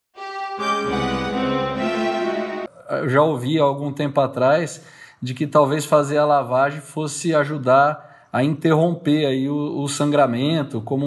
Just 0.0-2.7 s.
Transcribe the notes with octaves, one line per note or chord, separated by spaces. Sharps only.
G4
G#3 C#4 D6 G6
C2 G#3 B3 B4 F#5
C#2 C4
A3 A#3 F4 E5 G5
G#3 D#4 F#4